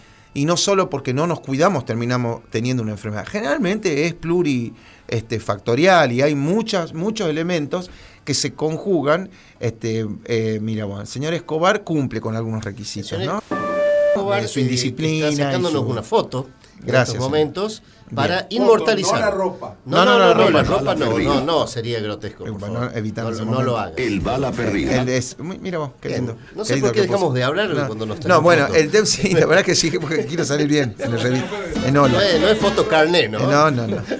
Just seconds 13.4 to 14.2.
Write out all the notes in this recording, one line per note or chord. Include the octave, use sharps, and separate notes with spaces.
D5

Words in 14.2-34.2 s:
Escobar su eh, indisciplina. está y sacándonos su- una foto. En Gracias, estos señor. momentos para Bien. inmortalizar. No la ropa. No, no, No, no, no, no, la la ropa. no, no, no, sería grotesco. Por favor. evitando no, no lo hagas. El bala perdida. Él es- mira vos, qué Bien. lindo. No sé por qué dejamos de hablar no, cuando nos No, bueno, el tema sí, la verdad que sí, porque quiero salir bien en el revi- en Olo. No es, no es foto carné, ¿no? No, no, no.